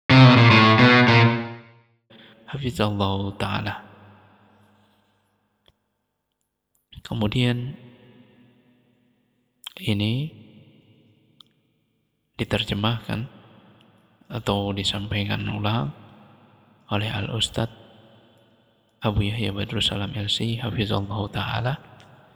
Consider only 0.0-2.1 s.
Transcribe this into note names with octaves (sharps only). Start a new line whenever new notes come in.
C3
B2
A#2
A2
B2
A#2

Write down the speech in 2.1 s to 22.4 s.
Hafizallahu Ta'ala. Kemudian ini diterjemahkan atau disampaikan ulang oleh Al-Ustadz Abu Yahya Badrussalam LC Hafizallahu Ta'ala